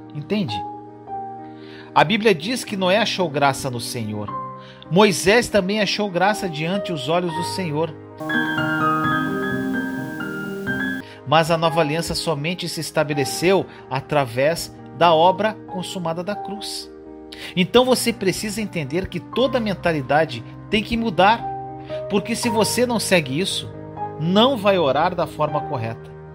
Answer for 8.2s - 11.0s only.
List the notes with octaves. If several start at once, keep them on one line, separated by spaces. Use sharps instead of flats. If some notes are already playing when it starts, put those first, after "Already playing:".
Already playing: D#3
G#6
A#3 G6
G6
D#3 F6
D#3 D#6
F2 G#6
G6
G3
G#6
F2
A#3 G6
D#3
G3 F6
G3
F2 G6
G#6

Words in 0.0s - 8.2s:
Entende? A Bíblia diz que Noé achou graça no Senhor. Moisés também achou graça diante os olhos do Senhor,